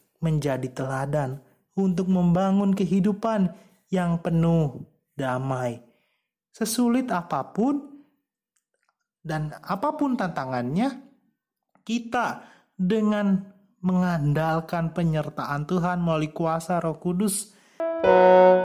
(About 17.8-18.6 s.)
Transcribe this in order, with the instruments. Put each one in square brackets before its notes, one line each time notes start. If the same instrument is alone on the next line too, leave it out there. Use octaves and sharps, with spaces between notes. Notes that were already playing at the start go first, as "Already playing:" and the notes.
Already playing: [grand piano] E4
[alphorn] F#3 [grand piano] B4